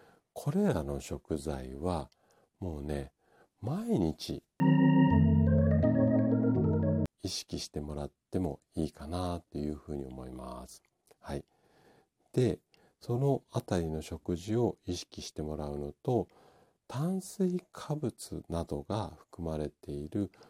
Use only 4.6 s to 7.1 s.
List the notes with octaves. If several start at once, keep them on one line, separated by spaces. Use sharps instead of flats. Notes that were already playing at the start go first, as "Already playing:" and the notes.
Already playing: D#3 F#3 C4 A#5
F2 D#3 A3
C5
C#5
D#5
A#2 A3 C4 D#4 D#5
C#5
D#5
C#5
A#4
A#4
F#2 D#3 A3 D#4 F#4
A4
A#4
C#5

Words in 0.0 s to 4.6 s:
これらの食材は、もうね、毎日